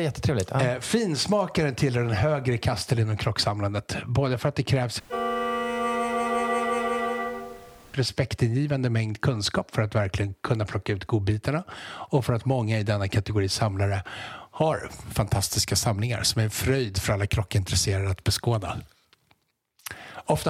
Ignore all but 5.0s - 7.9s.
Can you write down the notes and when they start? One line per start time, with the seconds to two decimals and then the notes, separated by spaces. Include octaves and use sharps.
5.11 A#3 G4 B4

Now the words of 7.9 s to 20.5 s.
respektingivande mängd kunskap för att verkligen kunna plocka ut godbitarna och för att många i denna kategori samlare har fantastiska samlingar som är en fröjd för alla klockintresserade att beskåda. Ofta